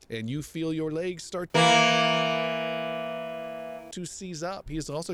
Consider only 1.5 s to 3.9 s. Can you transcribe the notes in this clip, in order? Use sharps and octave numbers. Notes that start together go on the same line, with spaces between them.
E3 A#3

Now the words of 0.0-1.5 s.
and you feel your legs start